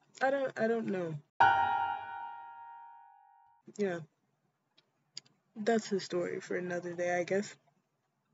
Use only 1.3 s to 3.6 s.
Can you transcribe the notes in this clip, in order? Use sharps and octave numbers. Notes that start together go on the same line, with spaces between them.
G5 G#5 A#5 F6 F#6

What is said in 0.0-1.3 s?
I don't, I don't know.